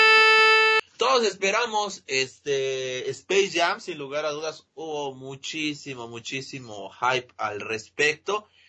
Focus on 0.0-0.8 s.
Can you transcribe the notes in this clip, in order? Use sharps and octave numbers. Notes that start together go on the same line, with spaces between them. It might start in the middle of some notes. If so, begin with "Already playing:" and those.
Already playing: A4